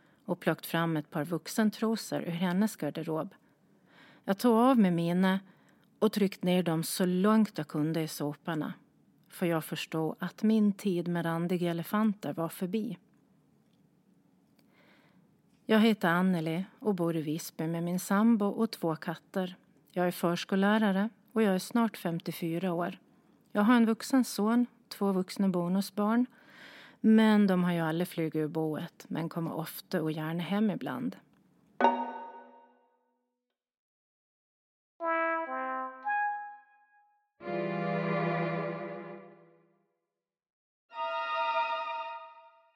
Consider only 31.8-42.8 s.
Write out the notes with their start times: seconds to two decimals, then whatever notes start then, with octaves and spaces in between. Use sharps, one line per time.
31.81 B3 A#5
35.01 E4
35.47 C4
36.05 G#5
37.42 E3 G3 F4 G#4 B4 D5
40.94 E5 A#5 D#6 F6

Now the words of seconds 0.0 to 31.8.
och plockat fram ett par vuxentrosor ur hennes garderob. Jag tog av mig mina och tryckte ner dem så långt jag kunde i soporna. För jag förstod att min tid med randiga elefanter var förbi. Jag heter Anneli och bor i Visby med min sambo och två katter. Jag är förskollärare och jag är snart 54 år. Jag har en vuxen son, två vuxna bonusbarn men de har ju aldrig flugit ur boet men kommer ofta och gärna hem ibland.